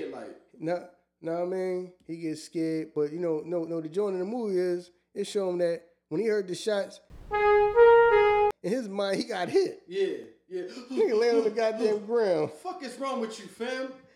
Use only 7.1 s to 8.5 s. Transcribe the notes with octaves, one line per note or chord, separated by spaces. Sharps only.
G#4
A#4
G#4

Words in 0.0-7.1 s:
headlight. Nah, know I mean? He gets scared, but you know, no, no. The joint in the movie is it show him that when he heard the shots